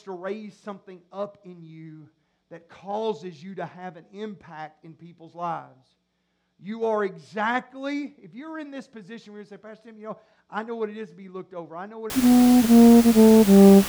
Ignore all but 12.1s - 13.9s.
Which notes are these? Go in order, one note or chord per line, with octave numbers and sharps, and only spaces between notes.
C4
B3
A3
A#3
A#3
A3
G3